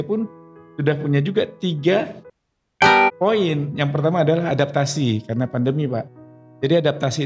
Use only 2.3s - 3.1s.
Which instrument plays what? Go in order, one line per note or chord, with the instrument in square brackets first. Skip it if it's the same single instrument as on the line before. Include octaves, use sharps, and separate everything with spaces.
[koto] G3 B3 A#4 [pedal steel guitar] G5 [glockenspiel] A5